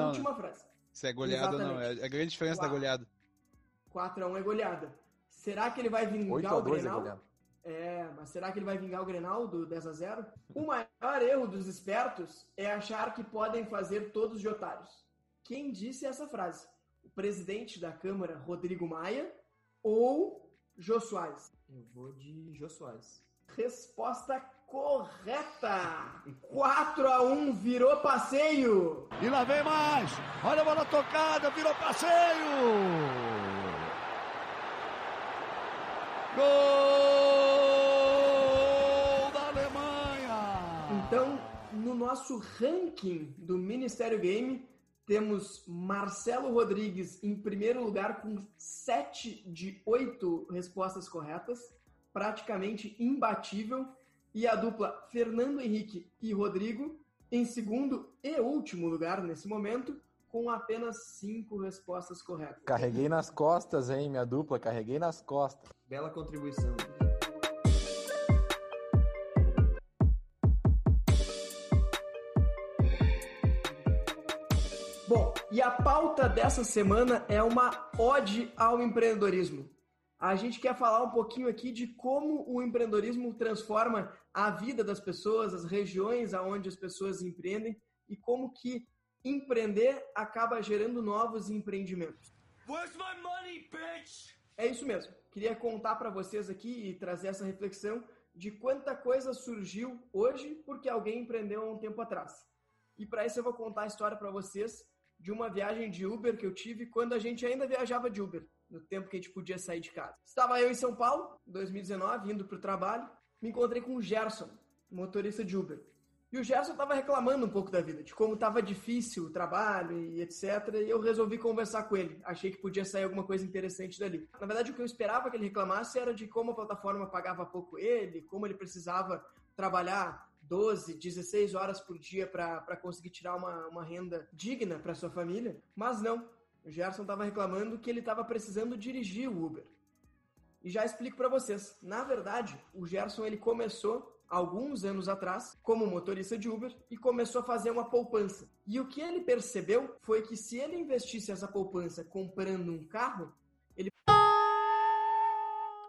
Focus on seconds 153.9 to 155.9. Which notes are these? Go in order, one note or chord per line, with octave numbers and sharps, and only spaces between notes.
G#4 A5